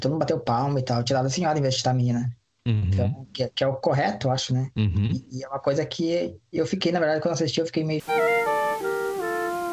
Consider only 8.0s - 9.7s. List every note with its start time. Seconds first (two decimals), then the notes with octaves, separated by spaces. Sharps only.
8.09 A#4 G5
8.19 E5
8.27 F5
8.46 A4 D5
8.83 G4 A#4
9.21 F4 A4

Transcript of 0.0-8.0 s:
Todo mundo bateu palma e tal, tiraram a senhora em vez de tirar a menina. Uhum. Então, que, que, é o correto, eu acho, né? Uhum. E, e, é uma coisa que eu fiquei, na verdade, quando assisti, eu fiquei meio